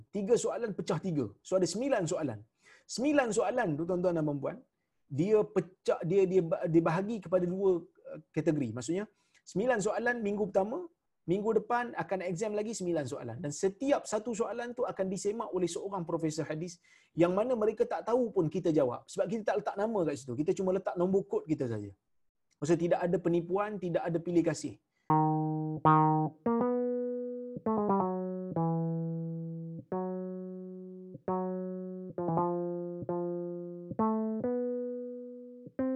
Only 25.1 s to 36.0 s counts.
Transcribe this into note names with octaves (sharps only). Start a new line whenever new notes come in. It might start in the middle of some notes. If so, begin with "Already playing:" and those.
Already playing: D#3
D#3
A#3
B3
A3
G#3
G3
F#3
E3
F#3
F#3
F3
E3
F3
F3
A3
B3
C4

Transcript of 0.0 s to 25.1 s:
Tiga soalan pecah tiga. So ada sembilan soalan. Sembilan soalan tu tuan-tuan dan puan dia pecah dia dia dibahagi kepada dua uh, kategori. Maksudnya Sembilan soalan minggu pertama, minggu depan akan exam lagi sembilan soalan. Dan setiap satu soalan tu akan disemak oleh seorang profesor hadis yang mana mereka tak tahu pun kita jawab. Sebab kita tak letak nama kat situ. Kita cuma letak nombor kod kita saja. Maksudnya tidak ada penipuan, tidak ada pilih kasih.